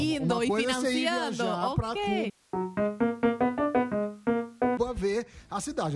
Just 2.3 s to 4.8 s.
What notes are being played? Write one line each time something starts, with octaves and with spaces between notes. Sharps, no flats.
F#3
G#3
A#3
A#3
B3
D4
B3
G#3
A#3
B3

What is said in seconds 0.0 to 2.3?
indo uma e é financiando, pra ok.